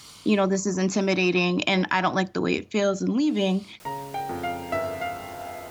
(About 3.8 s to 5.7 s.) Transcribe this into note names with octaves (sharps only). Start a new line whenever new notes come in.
C#3 A#5
G5
F2
F5
G1 E5
F5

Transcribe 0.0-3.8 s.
you know, this is intimidating and I don't like the way it feels and leaving